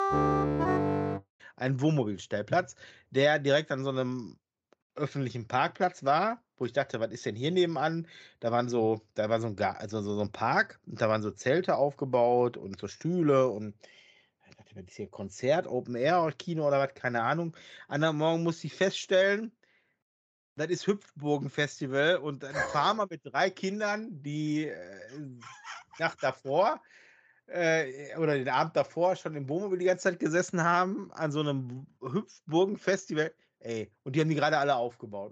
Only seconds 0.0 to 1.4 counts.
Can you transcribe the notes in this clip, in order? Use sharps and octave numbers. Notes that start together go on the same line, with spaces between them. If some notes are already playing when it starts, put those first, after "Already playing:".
Already playing: G4
D2 D3
E4
G2 D3 F#4